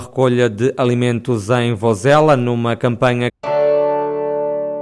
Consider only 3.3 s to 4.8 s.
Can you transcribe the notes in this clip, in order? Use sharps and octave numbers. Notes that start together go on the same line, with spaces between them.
D3 F#3 A3 D4